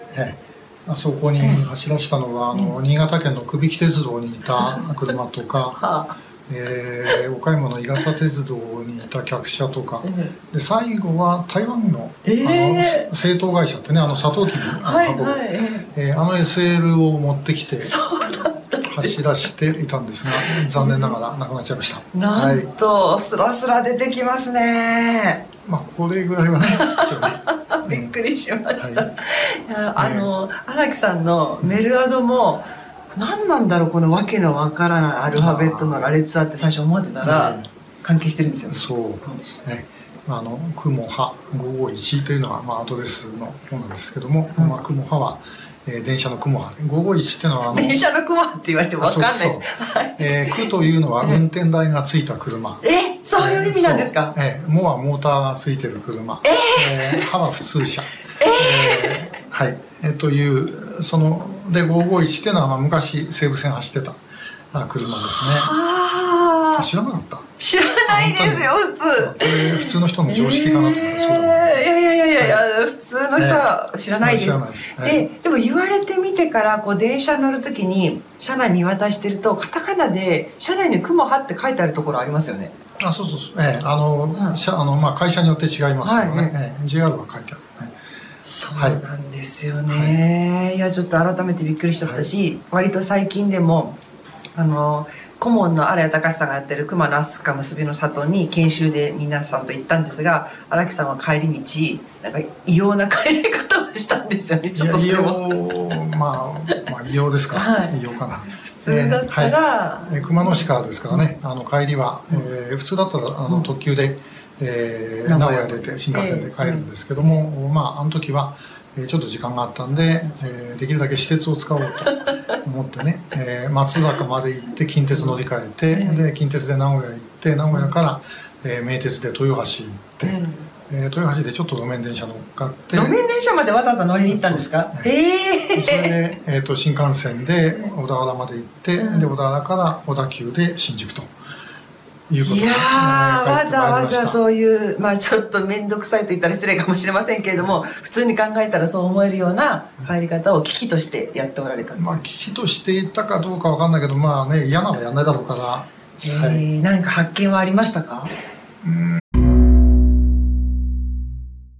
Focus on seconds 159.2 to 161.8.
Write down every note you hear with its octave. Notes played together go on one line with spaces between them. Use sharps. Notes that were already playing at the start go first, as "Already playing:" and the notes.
B1 E4